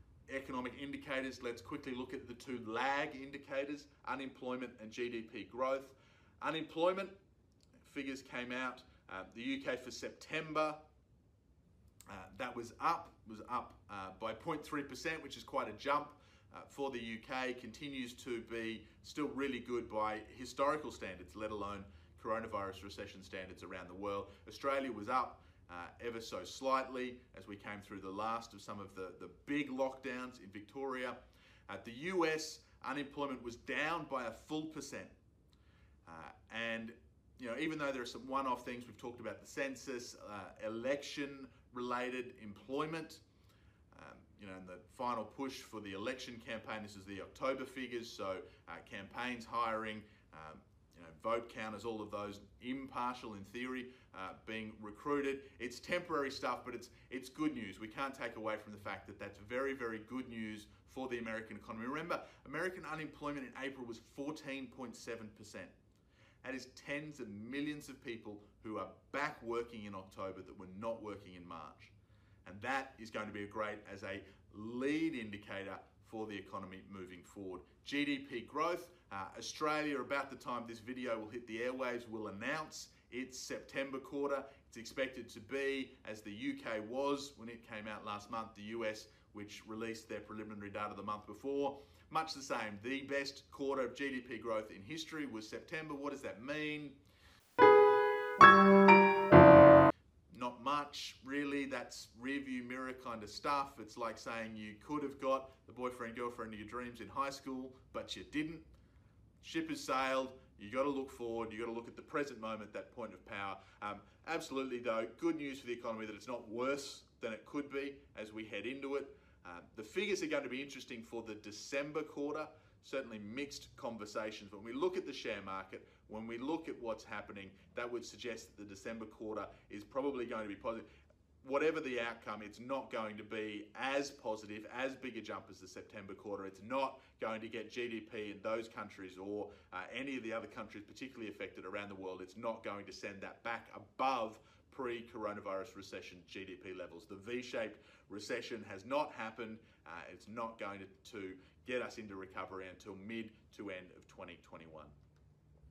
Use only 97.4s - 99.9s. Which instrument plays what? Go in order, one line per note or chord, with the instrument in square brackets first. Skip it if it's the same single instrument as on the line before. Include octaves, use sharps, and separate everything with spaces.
[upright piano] G#4 B4
[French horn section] G3 [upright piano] C#6 E6 G#6
[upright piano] A#5 D7
[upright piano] F#1 F2 [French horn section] D5